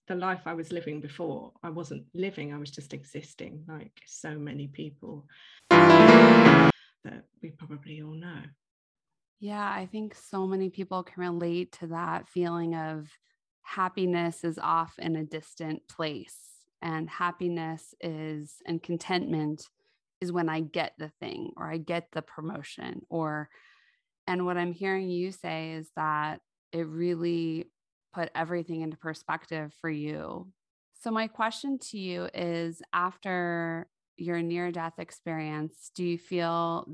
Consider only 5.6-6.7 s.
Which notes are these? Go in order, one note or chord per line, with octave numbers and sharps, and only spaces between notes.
G2 E3 F4
E4
A3
G2 E3 A#3
D2 C#3 E3